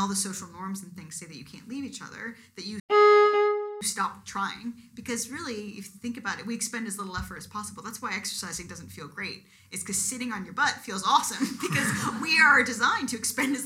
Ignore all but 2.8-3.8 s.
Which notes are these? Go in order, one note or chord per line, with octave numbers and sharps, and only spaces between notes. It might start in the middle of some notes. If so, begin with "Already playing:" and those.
G#4